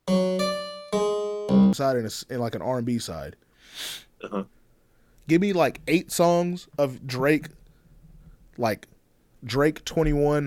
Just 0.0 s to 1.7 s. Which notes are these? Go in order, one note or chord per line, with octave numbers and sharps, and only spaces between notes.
F#3
D5
G#3
C2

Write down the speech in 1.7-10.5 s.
side and, a and like an R and B side. Uh-huh. Give me like eight songs of Drake, like Drake twenty one,